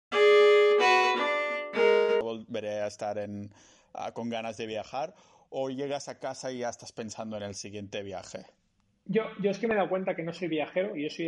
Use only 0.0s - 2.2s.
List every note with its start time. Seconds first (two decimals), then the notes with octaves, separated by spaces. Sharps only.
0.12 G#4 D5
0.79 F#4 B4
1.16 D4
1.73 G#3 A#4